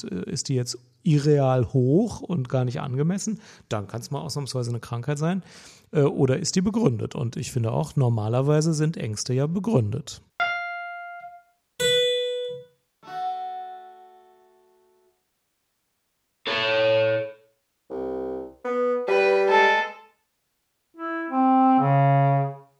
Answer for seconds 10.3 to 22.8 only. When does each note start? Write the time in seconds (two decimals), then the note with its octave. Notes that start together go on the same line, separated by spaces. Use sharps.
10.40 F5
11.80 B4
13.03 A3 F#4
16.47 A4 C#5
17.90 C2
18.65 B3
19.08 G3 B4
19.48 G#3 A4
20.97 E4
21.30 C4
21.80 C#3